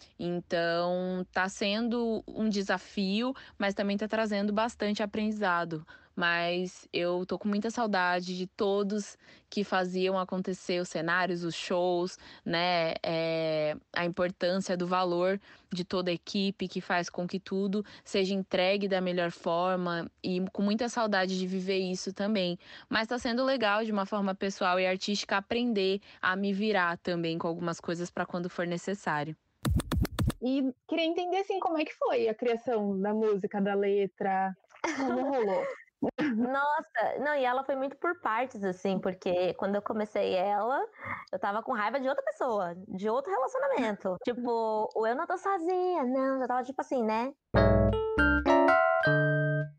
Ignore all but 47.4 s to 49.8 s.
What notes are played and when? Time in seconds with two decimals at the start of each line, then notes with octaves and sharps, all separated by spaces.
47.54 B1 G#2 G#3 C#5 E5
47.93 A4
48.17 C2 D4 F6 G6
48.46 C#4 F4 D5 E5 A#5
48.68 E5 F#5 C6 F6
49.03 D3 D#5 G6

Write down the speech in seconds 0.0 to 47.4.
Então tá sendo um desafio, mas também tá trazendo bastante aprendizado mas eu tô com muita saudade de todos que faziam acontecer os cenários, os shows, né? É, a importância do valor de toda a equipe que faz com que tudo seja entregue da melhor forma e com muita saudade de viver isso também. Mas tá sendo legal de uma forma pessoal e artística aprender a me virar também com algumas coisas para quando for necessário. E queria entender assim como é que foi a criação da música, da letra, como rolou. Nossa, não, e ela foi muito por partes, assim, porque quando eu comecei ela, eu tava com raiva de outra pessoa, de outro relacionamento. Tipo, o eu não tô sozinha, não, eu tava tipo assim, né?